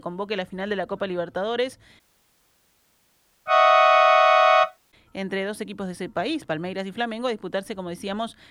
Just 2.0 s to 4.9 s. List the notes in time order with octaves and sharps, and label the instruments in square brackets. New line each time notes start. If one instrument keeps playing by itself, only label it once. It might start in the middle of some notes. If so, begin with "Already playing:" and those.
[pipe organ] D#5 E5 F#5 C#6 D#6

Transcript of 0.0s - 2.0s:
convoque la final de la Copa Libertadores